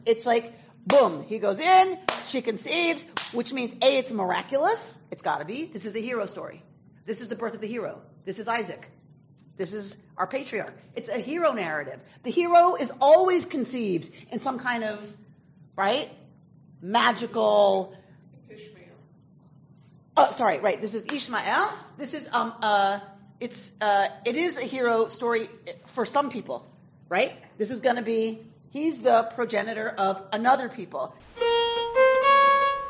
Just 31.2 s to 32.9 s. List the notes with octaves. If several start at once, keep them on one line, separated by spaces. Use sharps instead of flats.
A#4
C5
C#5